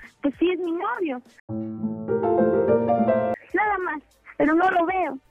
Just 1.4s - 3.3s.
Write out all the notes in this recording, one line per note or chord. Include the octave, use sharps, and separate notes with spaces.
A2
E3 A3
A2 G4 A#4
F4 A4
E3 A3 A4 C5
G4 A#4
A#2 A#4 D5
D5 F5
A3
C5 E5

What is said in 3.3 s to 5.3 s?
nada más, pero no lo veo.